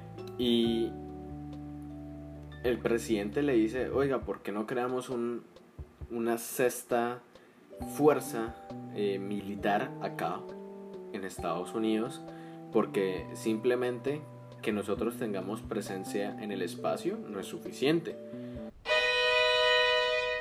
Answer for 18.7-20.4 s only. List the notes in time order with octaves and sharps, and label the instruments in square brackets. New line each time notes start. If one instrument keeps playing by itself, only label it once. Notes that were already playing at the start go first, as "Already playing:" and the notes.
[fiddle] B4 D#5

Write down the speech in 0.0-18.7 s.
y el presidente le dice, oiga, ¿por qué no creamos un, una sexta fuerza eh, militar acá en Estados Unidos? Porque simplemente que nosotros tengamos presencia en el espacio no es suficiente.